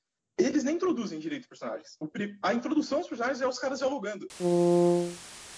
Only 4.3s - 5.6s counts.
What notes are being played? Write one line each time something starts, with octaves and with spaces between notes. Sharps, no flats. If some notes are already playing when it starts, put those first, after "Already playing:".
F3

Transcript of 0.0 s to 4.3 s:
eles nem introduzem direito os personagens. A introdução dos personagens é os caras dialogando.